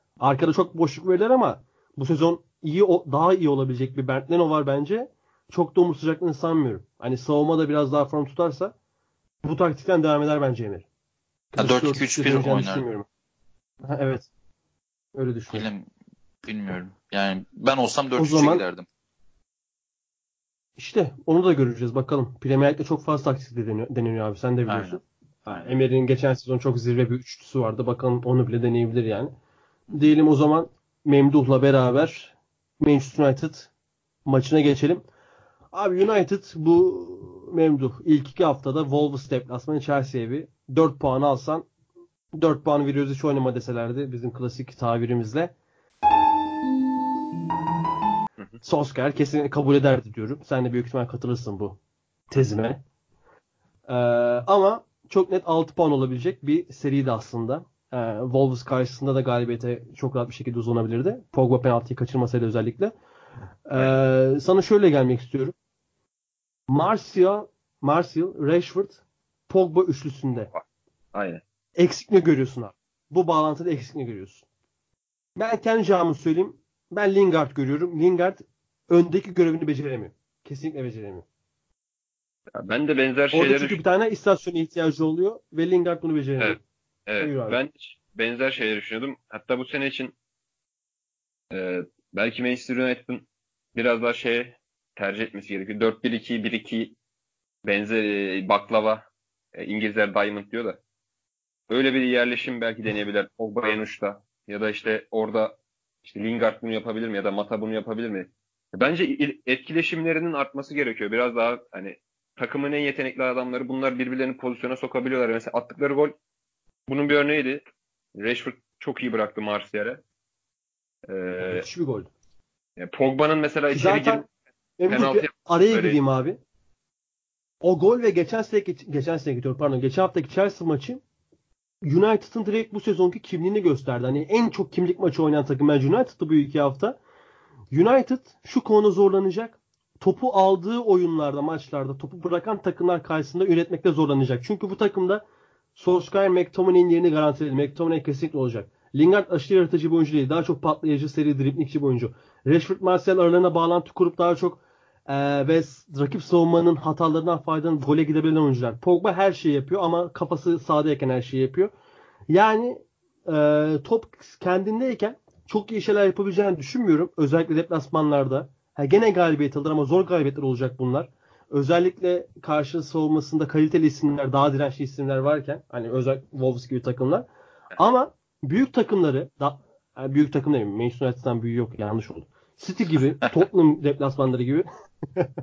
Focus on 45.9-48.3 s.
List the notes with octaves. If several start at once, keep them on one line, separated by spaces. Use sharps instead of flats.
G#5
D#4 A5
D#4
D#4
C4
C4
C4
D#4
E3
E3 A#5
E3 A#5
E3 B5
G#3 A5